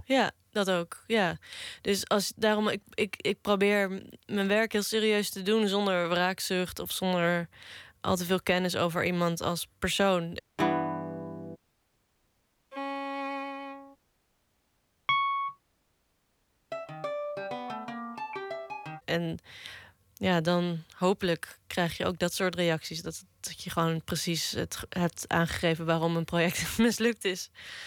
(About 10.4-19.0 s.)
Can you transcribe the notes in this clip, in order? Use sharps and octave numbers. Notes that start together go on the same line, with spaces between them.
G2 E3 B3
C#4
C#6
E5
D#3
D5
G3
B3
A3
A#3
A5
G4
E5
G#5
D#3